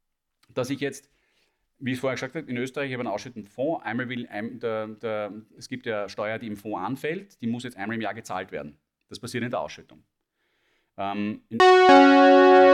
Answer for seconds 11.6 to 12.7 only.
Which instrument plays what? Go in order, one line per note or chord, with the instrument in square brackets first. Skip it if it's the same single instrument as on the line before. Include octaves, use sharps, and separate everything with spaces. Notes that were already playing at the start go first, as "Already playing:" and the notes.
Already playing: [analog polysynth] F#4
C#4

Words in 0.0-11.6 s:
dass ich jetzt, wie ich vorher gesagt habe, in Österreich habe einen ausschüttenden Fonds. Einmal will, ein, der, der, es gibt ja Steuer, die im Fonds anfällt, die muss jetzt einmal im Jahr gezahlt werden. Das passiert in der Ausschüttung. Ähm,